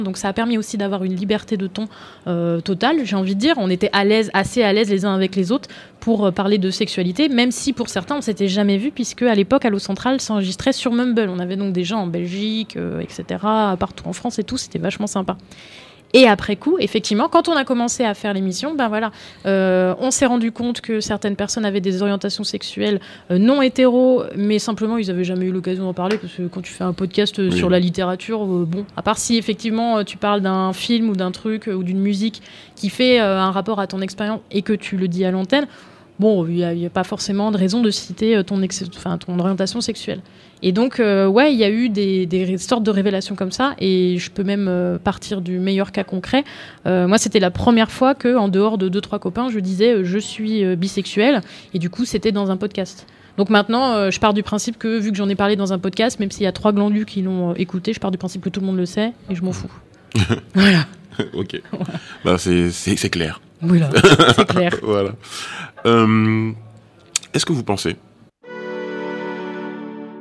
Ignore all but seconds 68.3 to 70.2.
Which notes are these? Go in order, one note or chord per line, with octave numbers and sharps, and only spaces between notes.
D3 F#3 A3 D4 B4